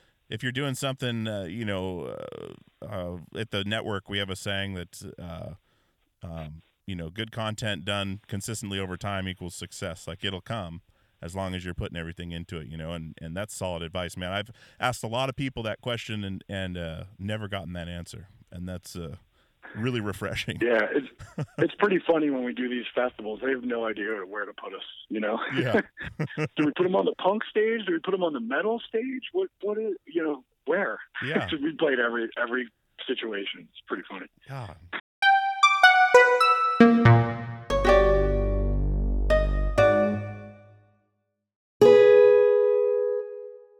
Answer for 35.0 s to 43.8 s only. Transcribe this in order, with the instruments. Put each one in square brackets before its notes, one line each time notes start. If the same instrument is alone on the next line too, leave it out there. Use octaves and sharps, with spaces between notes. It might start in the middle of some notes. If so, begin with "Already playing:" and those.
[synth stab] G5
D6
F#5
B4
E6
A#3
A#2
[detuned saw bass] G1 [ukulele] C#5
[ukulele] F#4 G4 D5
D#5
[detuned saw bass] G#2 [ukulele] F#4 D5
[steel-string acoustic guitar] G#4 B4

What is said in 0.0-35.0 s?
if you're doing something, uh, you know, uh, uh, at the network, we have a saying that, uh, um, you know, good content done consistently over time equals success. Like it'll come as long as you're putting everything into it, you know, and, and that's solid advice, man. I've asked a lot of people that question and, and uh, never gotten that answer. And that's uh, really refreshing. Yeah, it's it's pretty funny when we do these festivals. They have no idea where to put us. You know. Yeah. do we put them on the punk stage? Do we put them on the metal stage? What what is you know where? Yeah. we played every every situation. It's pretty funny. Yeah,